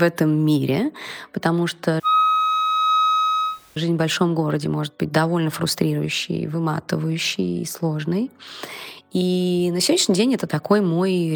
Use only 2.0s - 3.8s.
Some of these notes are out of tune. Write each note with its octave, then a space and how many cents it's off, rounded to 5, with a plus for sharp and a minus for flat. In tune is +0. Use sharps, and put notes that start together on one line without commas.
D#6 +35